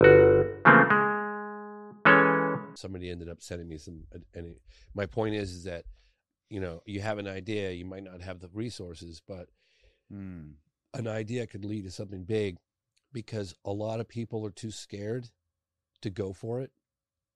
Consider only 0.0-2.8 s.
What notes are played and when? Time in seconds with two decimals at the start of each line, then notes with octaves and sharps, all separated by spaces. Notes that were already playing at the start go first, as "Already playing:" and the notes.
0.01 G1 F#4
0.65 C#3 E3 F3 A3 A#3 C4
0.90 G#3
2.05 E3 G#3 C#4 A4 C#5